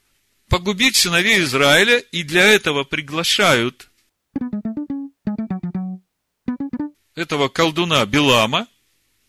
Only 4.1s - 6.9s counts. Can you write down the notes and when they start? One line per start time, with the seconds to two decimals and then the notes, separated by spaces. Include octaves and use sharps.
4.36 C#4
4.41 B3
4.53 G#3
4.65 A3
4.77 D4
4.90 C#4
5.27 G#3
5.38 A3
5.50 F#3
5.63 F3
5.74 F#3
6.48 B3
6.60 C#4
6.73 B3
6.79 D4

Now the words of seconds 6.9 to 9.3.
этого колдуна Белама